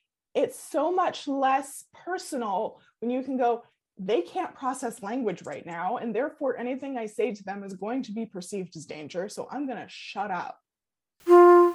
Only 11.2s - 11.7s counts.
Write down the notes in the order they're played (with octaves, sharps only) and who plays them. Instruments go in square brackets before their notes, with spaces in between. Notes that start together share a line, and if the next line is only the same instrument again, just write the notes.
[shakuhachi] F4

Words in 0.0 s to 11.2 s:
it's so much less personal when you can go, they can't process language right now. And therefore, anything I say to them is going to be perceived as danger. So I'm going to shut up.